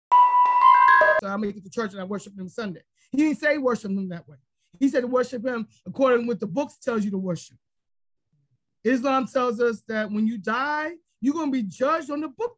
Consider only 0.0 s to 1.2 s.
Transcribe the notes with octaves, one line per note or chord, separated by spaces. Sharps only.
B5
B5
C6
G6
G#6
D#5